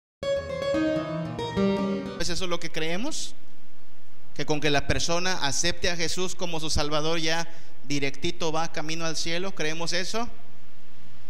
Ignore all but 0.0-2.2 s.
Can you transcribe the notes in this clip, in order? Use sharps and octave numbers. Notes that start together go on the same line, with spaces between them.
C#5
E2
C5
C#5
D#4
E3
A#2
A#4
G3
C#4
B3